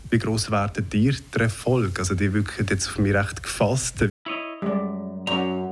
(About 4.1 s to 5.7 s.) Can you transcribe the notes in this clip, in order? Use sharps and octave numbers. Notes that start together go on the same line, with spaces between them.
E4 C#5 D#5
F#2 G3 G#3 D5
F#2 C#4 D5 A#5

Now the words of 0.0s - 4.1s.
Wie groß werden dir der Erfolg? Also die wirklich jetzt auf mich recht gefasst.